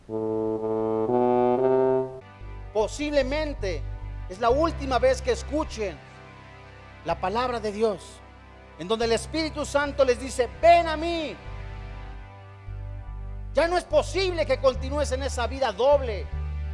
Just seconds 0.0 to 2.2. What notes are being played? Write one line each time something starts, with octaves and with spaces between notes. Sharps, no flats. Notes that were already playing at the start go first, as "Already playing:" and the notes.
A2
A2
B2
C3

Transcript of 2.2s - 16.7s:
Posiblemente es la última vez que escuchen la palabra de Dios, en donde el Espíritu Santo les dice, ven a mí. Ya no es posible que continúes en esa vida doble,